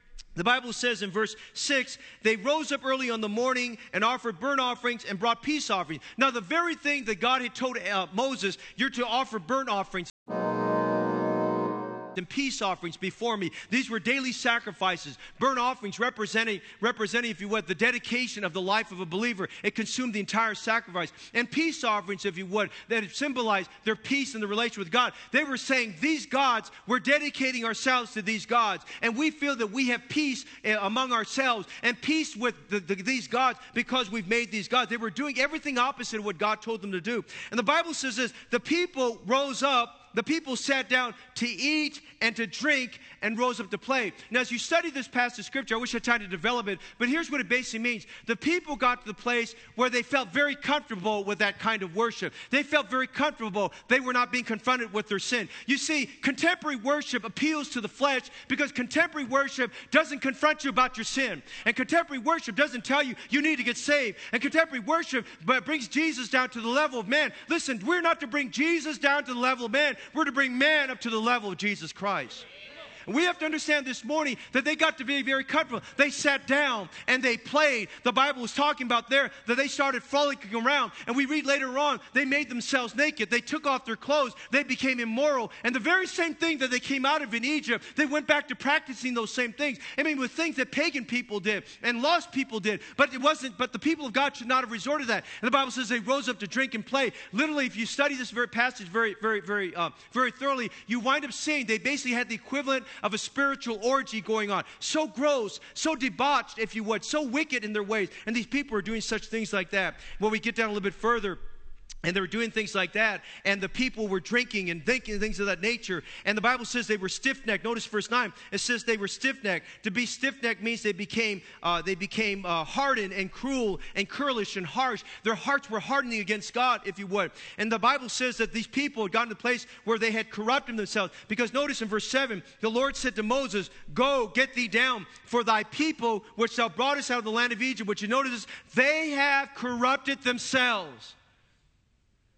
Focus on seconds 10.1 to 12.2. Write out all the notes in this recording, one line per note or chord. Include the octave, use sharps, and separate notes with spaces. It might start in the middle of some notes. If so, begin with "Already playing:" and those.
B2 F#3 G#3 A#3 B3 D#4